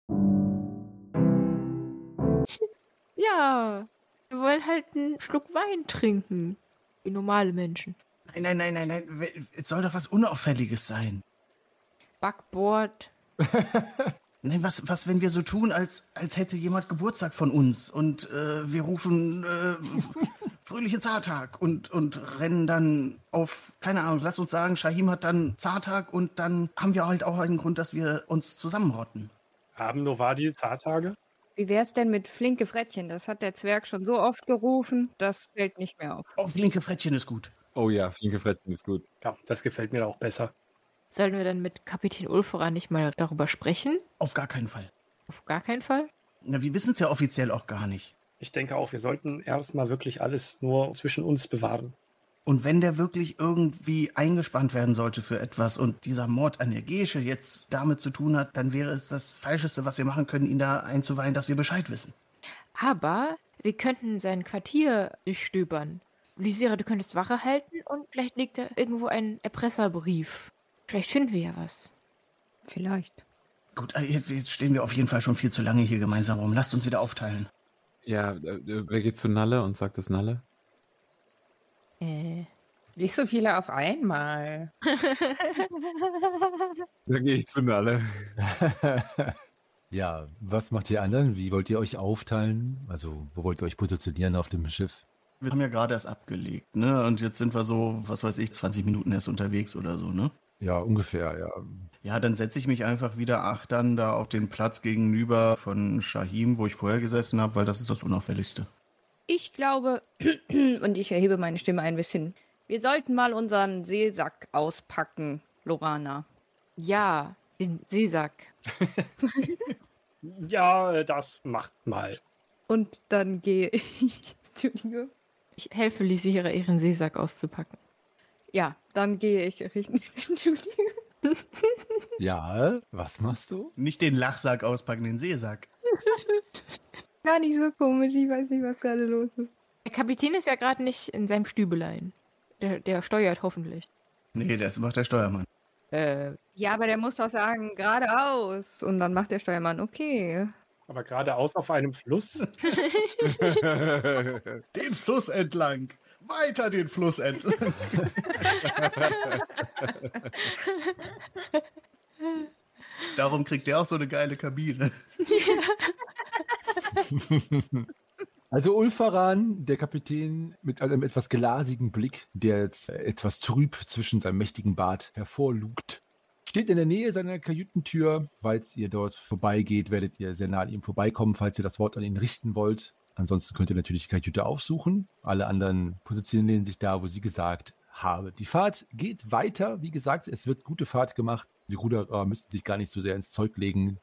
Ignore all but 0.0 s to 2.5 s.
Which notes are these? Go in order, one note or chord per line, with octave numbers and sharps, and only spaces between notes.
A1 G2 D3 G3
C2 C3 E3
D2 C3 E3 A3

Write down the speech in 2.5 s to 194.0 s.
Ja, wir wollen halt einen Schluck Wein trinken. Wie normale Menschen. Nein, nein, nein, nein, nein. Es soll doch was Unauffälliges sein. Backboard. Nein, was, was, wenn wir so tun, als, als hätte jemand Geburtstag von uns und äh, wir rufen äh, fröhlichen Zartag und, und rennen dann auf, keine Ahnung, lass uns sagen, Shahim hat dann Zartag und dann haben wir halt auch einen Grund, dass wir uns zusammenrotten. Haben Novadi Zartage? Wie wär's denn mit flinke Frettchen? Das hat der Zwerg schon so oft gerufen, das fällt nicht mehr auf. Auf linke Frettchen ist gut. Oh ja, flinke Frettchen ist gut. Ja, das gefällt mir auch besser. Sollen wir dann mit Kapitän Ulfera nicht mal darüber sprechen? Auf gar keinen Fall. Auf gar keinen Fall? Na, wir wissen es ja offiziell auch gar nicht. Ich denke auch, wir sollten erstmal wirklich alles nur zwischen uns bewahren. Und wenn der wirklich irgendwie eingespannt werden sollte für etwas und dieser Mord an der Gesche jetzt damit zu tun hat, dann wäre es das Falscheste, was wir machen können, ihn da einzuweihen, dass wir Bescheid wissen. Aber wir könnten sein Quartier durchstöbern. Lysira, du könntest Wache halten und vielleicht liegt da irgendwo ein Erpresserbrief. Vielleicht finden wir ja was. Vielleicht. Gut, äh, jetzt stehen wir auf jeden Fall schon viel zu lange hier gemeinsam rum. Lasst uns wieder aufteilen. Ja, äh, wer geht zu Nalle und sagt das Nalle? Äh. Nicht so viele auf einmal. Dann gehe ich zu Nalle. Ja, was macht ihr anderen? Wie wollt ihr euch aufteilen? Also, wo wollt ihr euch positionieren auf dem Schiff? Wir haben ja gerade erst abgelegt, ne? Und jetzt sind wir so, was weiß ich, 20 Minuten erst unterwegs oder so, ne? Ja, ungefähr, ja. Ja, dann setze ich mich einfach wieder achtern da auf den Platz gegenüber von Shahim, wo ich vorher gesessen habe, weil das ist das Unauffälligste. Ich glaube, und ich erhebe meine Stimme ein bisschen, wir sollten mal unseren Seelsack auspacken, Lorana. Ja, den Seesack. Ja, äh, das macht mal. Und dann gehe ich. Entschuldigung. Ich helfe Lisira, ihren Seesack auszupacken. Ja, dann gehe ich Richtung. Entschuldigung. Ja, was machst du? Nicht den Lachsack auspacken, den Seesack. Gar nicht so komisch, ich weiß nicht, was gerade los ist. Der Kapitän ist ja gerade nicht in seinem Stübelein. Der, der steuert hoffentlich. Nee, das macht der Steuermann. Äh, Ja, aber der muss doch sagen, geradeaus. Und dann macht der Steuermann, okay. Aber geradeaus auf einem Fluss. Den Fluss entlang. Weiter den Fluss entlang. Darum kriegt der auch so eine geile Kabine. Also Ulfaran, der Kapitän mit einem etwas glasigen Blick, der jetzt etwas trüb zwischen seinem mächtigen Bart hervorlugt, steht in der Nähe seiner Kajütentür. Falls ihr dort vorbeigeht, werdet ihr sehr nah an ihm vorbeikommen, falls ihr das Wort an ihn richten wollt. Ansonsten könnt ihr natürlich die Kajüte aufsuchen. Alle anderen positionieren sich da, wo sie gesagt haben. Die Fahrt geht weiter. Wie gesagt, es wird gute Fahrt gemacht. Die Ruderer müssten sich gar nicht so sehr ins Zeug legen.